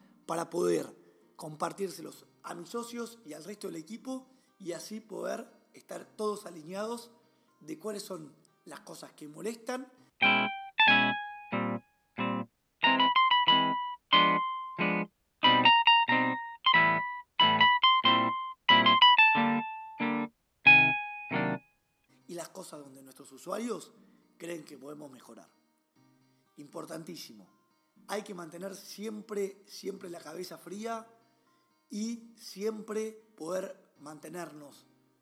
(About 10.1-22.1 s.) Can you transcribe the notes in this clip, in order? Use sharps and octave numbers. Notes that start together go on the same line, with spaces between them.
B2 G#3 C#4 E4 G5
A5
B2 G#3 C#4 E4 G#5
A#2 G3 C4
A#2 G3 C4
E3 G#3 C4 A#5
B5
C6
B5
E3 G#3 C4 B5
F3 G#3 B3 D4 C6
F3 G#3 B3 D4
B2 G3 C4 D#4 B5
A#5
A#5
B2 G3 C4 D#4 A#5
C6
A2 E3 G3 B3 E4 B5
A2 E3 G3 B3 E4 B5
B5
C6
A#2 G3 C4 E4 C6
A#2 G3 C4 E4 B5
C6
B5
A5
D3 G3 A#3 D4
D3 G3 A#3 D4
C3 D#3 G#5
C3 D#3 F#3 A#3 D4